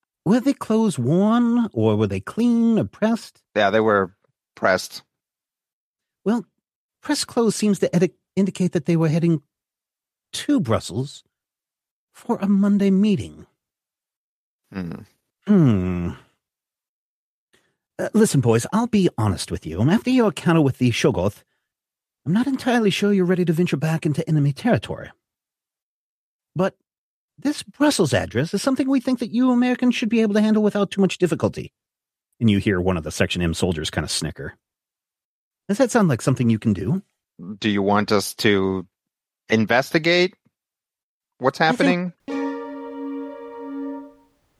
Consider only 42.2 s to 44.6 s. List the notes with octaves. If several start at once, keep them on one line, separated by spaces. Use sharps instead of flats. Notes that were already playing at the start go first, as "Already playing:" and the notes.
C#4 A#4 D5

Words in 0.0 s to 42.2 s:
Were they clothes worn, or were they clean or pressed? Yeah, they were pressed. Well, pressed clothes seems to edi- indicate that they were heading to Brussels for a Monday meeting. Hmm. Hmm. Uh, listen, boys, I'll be honest with you. After your encounter with the Shoggoth, I'm not entirely sure you're ready to venture back into enemy territory. But this Brussels address is something we think that you Americans should be able to handle without too much difficulty. And you hear one of the Section M soldiers kind of snicker. Does that sound like something you can do? Do you want us to investigate what's I think- happening?